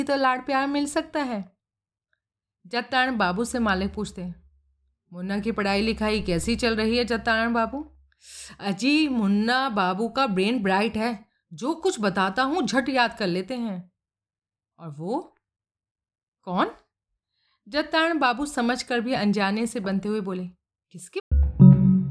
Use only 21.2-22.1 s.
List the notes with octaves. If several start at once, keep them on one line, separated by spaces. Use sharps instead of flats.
C#2
C#3 F#3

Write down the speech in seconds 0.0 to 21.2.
तो लाड प्यार मिल सकता है। जत्तारण बाबू से मालिक पूछते मुन्ना की पढ़ाई लिखाई कैसी चल रही है जत्तारण बाबू? अजी मुन्ना बाबू का ब्रेन ब्राइट है। जो कुछ बताता हूँ झट याद कर लेते हैं। और वो? कौन? जत्तारण बाबू समझ कर भी अनजाने से बनते हुए बोले किसकी